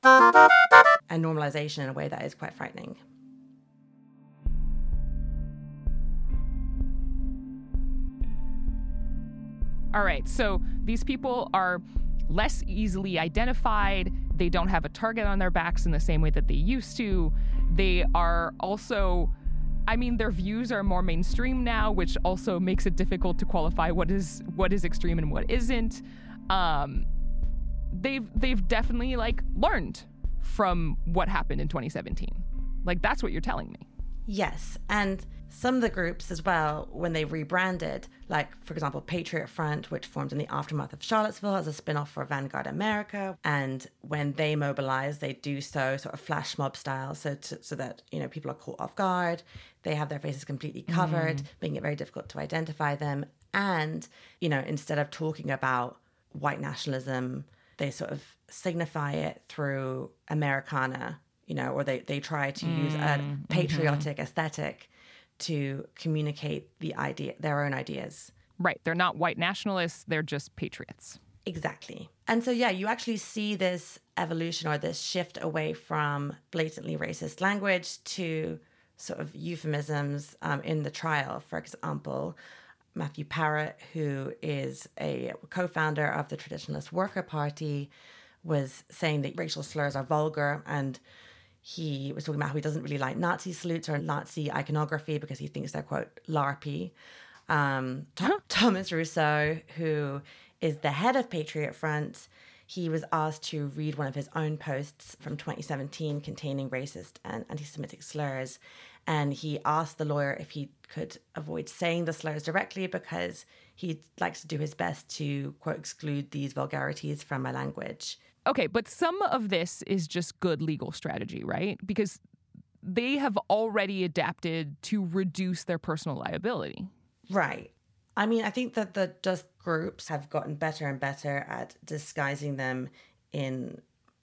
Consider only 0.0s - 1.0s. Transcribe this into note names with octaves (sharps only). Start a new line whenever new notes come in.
C4 G5
A#3 F4
D#4 F#4 A#4
F5 F#5
A#4 C5 D5 F#5
D5 E5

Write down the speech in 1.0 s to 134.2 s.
and normalization in a way that is quite frightening. All right, so these people are less easily identified. They don't have a target on their backs in the same way that they used to. They are also I mean, their views are more mainstream now, which also makes it difficult to qualify what is what is extreme and what isn't. Um, they've they've definitely like learned from what happened in 2017. Like that's what you're telling me. Yes. And some of the groups as well, when they rebranded, like for example, Patriot Front, which formed in the aftermath of Charlottesville as a spin off for Vanguard America. And when they mobilize, they do so sort of flash mob style, so, to, so that, you know, people are caught off guard. They have their faces completely covered, mm. making it very difficult to identify them. And, you know, instead of talking about white nationalism, they sort of signify it through Americana, you know, or they, they try to mm. use a mm-hmm. patriotic mm-hmm. aesthetic to communicate the idea, their own ideas. Right. They're not white nationalists, they're just patriots. Exactly. And so, yeah, you actually see this evolution or this shift away from blatantly racist language to sort of euphemisms um, in the trial. For example, Matthew Parrott, who is a co founder of the Traditionalist Worker Party, was saying that racial slurs are vulgar and he was talking about how he doesn't really like Nazi salutes or Nazi iconography because he thinks they're, quote, LARPy. Um, Th- Thomas Rousseau, who is the head of Patriot Front, he was asked to read one of his own posts from 2017 containing racist and anti Semitic slurs. And he asked the lawyer if he could avoid saying the slurs directly because he likes to do his best to, quote, exclude these vulgarities from my language. Okay, but some of this is just good legal strategy, right? Because they have already adapted to reduce their personal liability. Right. I mean, I think that the just groups have gotten better and better at disguising them in